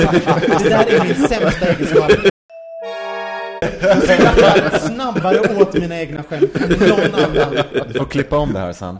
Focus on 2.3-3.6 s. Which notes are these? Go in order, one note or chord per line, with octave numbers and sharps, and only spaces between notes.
E5
G3 A#4 G#5 A#5 C#6